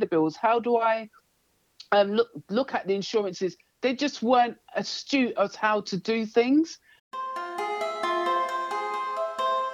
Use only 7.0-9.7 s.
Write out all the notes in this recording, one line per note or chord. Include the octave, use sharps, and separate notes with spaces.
C5
F4
G#4
E5
F4
C5
C5
G#4
C5
E5
C5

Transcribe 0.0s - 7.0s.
the bills? How do I um, look look at the insurances? They just weren't astute as how to do things,